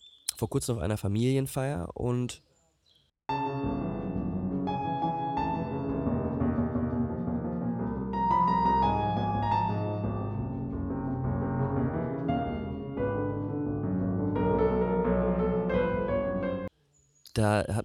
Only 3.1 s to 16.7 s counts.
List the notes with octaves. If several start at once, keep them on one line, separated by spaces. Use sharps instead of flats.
C#3 A5
C#3
G1
E3
F#2
G1
F#2
C#3
C#3 G#5
E3
E3 G#5
C#3
F1 A5
E3
C#3
F1
D#2
C#3
D#2
D#2
D#2
D#2
F3
D#2
F3
A#2
C2
C2
F3 A#5
F3 B5
C2 A#5
C2 A#5
G#2 G#5
F3
G#1 G#5
G#1
A#5
F3 A5
G#2
F3
G#1
C3
F#1
F#1
F#1
C3
C3
F#1
C3
C#3
D#2
E3
C#3
D#2 F5
E1
C#3
C#3
G#1 B4
D3
D3
D3
G#1
F#2
G#1
D3
B1 A#4
B1
A4
B1
A#4
F3
B1 A4
F3
B1 A4
F3
C5
G1 B4
G1
G1 C#5
F#2
C5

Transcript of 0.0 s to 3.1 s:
vor kurzem auf einer Familienfeier und